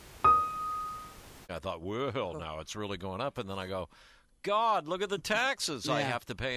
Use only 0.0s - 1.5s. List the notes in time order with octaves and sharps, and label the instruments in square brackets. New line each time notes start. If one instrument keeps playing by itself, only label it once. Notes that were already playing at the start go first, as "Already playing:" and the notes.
[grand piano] D#6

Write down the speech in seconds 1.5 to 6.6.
I thought, well, now it's really going up. And then I go, God, look at the taxes I have to pay.